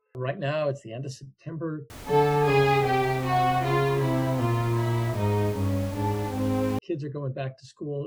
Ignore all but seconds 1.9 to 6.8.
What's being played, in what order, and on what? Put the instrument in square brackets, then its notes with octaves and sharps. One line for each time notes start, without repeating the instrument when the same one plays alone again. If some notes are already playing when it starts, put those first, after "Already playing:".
[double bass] D3 [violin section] A4
[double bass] C#3 [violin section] G#4
[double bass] C3 [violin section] G4
[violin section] F#4
[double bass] C#3 [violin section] F4
[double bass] C3 [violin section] E4
[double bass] A#2 [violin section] F4
[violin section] E4
[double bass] G#2 [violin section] D#4
[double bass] G2 [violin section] C#4
[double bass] G#2 [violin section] D4
[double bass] G#2 [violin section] C4